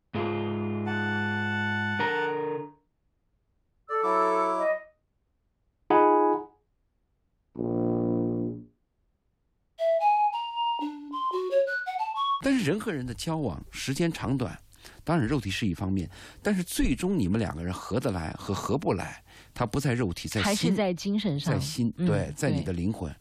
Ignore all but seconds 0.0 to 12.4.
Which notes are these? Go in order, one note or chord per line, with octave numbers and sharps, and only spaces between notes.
G#2 G#3 F4
F#5 A5
D3 A#4 A#5
A4 D5 E6
F#3 E4 D6
D#5
D#4 F4 G#4 F#5 G#5 B5
A#1
E5
G#5
A#5
D4
C6
F#4
C#5
F#6
F#5
A5
C#6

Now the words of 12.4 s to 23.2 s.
但是人和人的交往时间长短，当然肉体是一方面，但是最终你们两个人合得来和合不来，他不在肉体，在心，还是在精神上，在心，嗯对，在你的灵魂。